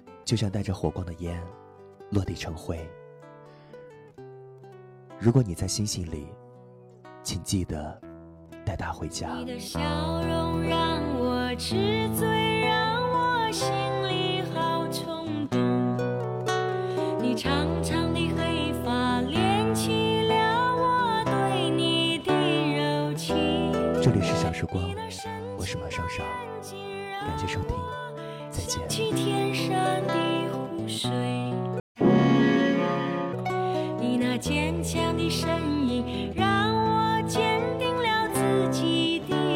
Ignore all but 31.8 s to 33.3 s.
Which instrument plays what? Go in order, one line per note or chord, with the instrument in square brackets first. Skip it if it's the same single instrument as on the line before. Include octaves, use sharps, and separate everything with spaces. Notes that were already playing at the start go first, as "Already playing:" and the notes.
[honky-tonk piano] C#3 F3 G#3 B3 F#4 [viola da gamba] A#3 C#4
[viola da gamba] C#3 F3